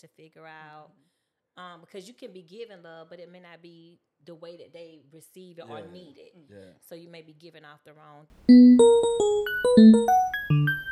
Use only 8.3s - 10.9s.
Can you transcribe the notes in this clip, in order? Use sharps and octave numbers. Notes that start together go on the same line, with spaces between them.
B3
A#4
A#4
G#4
F#6
B4
A3
A#4
F#5
G#6
D3
G6